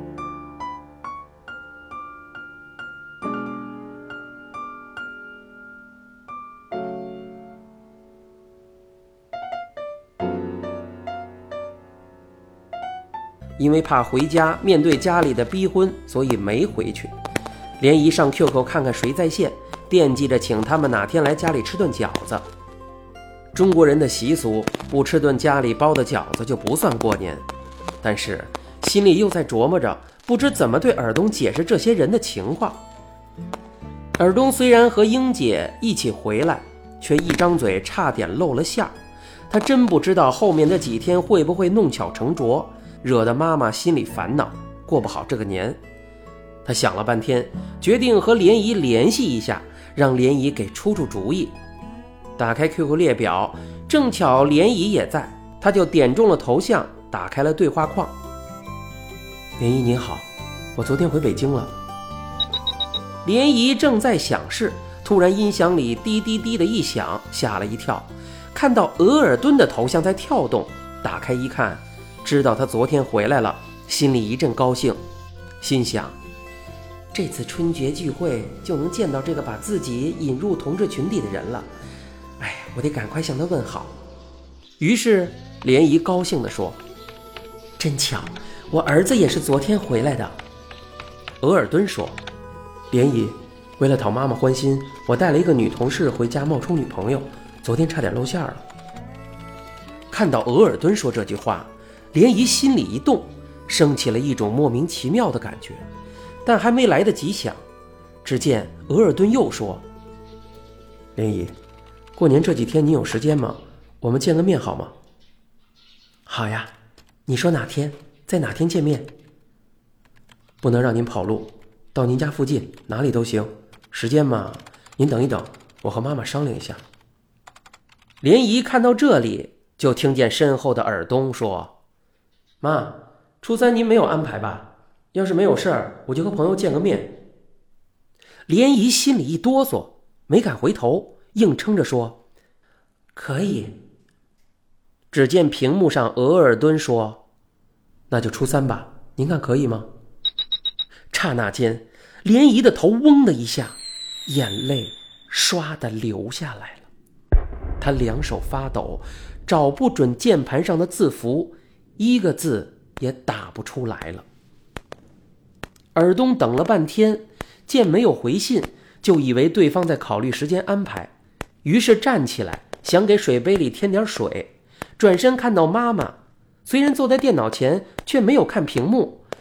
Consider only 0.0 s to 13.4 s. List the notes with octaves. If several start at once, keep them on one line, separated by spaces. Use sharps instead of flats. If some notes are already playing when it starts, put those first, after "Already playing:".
Already playing: D2 D3 F3
D6
B5
C#6
F6
D6
F6
F6
B2 G#3 D4 G#4 D6
F6
D6
F6
D6
F6
D6
C#3 F#3 A3 C#4 F#4 F5
F5
F#5
F5
D5
F#2 F3 B3 F#4 A4 F5
D5
F5
D5
F5
F#5
A5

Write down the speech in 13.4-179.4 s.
因为怕回家面对家里的逼婚，所以没回去。莲姨上 QQ 看看谁在线。惦记着请他们哪天来家里吃顿饺子。中国人的习俗，不吃顿家里包的饺子就不算过年。但是心里又在琢磨着，不知怎么对尔东解释这些人的情况。尔东虽然和英姐一起回来，却一张嘴差点露了馅儿。他真不知道后面的几天会不会弄巧成拙，惹得妈妈心里烦恼，过不好这个年。他想了半天，决定和莲姨联系一下。让莲姨给出出主意。打开 QQ 列表，正巧莲姨也在，他就点中了头像，打开了对话框。莲姨您好，我昨天回北京了。莲姨正在想事，突然音响里滴滴滴的一响，吓了一跳，看到额尔敦的头像在跳动，打开一看，知道他昨天回来了，心里一阵高兴，心想。这次春节聚会就能见到这个把自己引入同志群体的人了，哎，我得赶快向他问好。于是莲姨高兴地说：“真巧，我儿子也是昨天回来的。”额尔敦说：“莲姨，为了讨妈妈欢心，我带了一个女同事回家冒充女朋友，昨天差点露馅了。”看到额尔敦说这句话，莲姨心里一动，升起了一种莫名其妙的感觉。但还没来得及想，只见额尔敦又说：“莲姨，过年这几天你有时间吗？我们见个面好吗？”“好呀，你说哪天，在哪天见面？不能让您跑路，到您家附近哪里都行。时间嘛，您等一等，我和妈妈商量一下。”莲姨看到这里，就听见身后的尔东说：“妈，初三您没有安排吧？”要是没有事儿，我就和朋友见个面。莲姨心里一哆嗦，没敢回头，硬撑着说：“可以。”只见屏幕上额尔敦说：“那就初三吧，您看可以吗？”刹那间，莲姨的头嗡的一下，眼泪唰的流下来了。他两手发抖，找不准键盘上的字符，一个字也打不出来了。尔东等了半天，见没有回信，就以为对方在考虑时间安排，于是站起来想给水杯里添点水，转身看到妈妈，虽然坐在电脑前，却没有看屏幕，